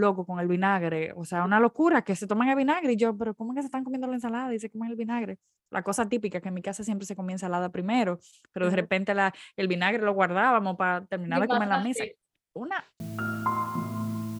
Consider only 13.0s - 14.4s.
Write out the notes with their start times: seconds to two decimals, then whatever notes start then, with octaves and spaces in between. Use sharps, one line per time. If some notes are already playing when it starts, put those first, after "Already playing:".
Already playing: A2 E3
13.19 F6
13.46 C6
13.75 A2 E3